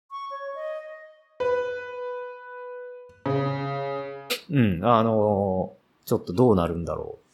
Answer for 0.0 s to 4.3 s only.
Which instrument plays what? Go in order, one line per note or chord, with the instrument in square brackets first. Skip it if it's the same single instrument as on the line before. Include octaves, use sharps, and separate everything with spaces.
[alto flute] C#6
C#5
D#5
[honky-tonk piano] B4
C#3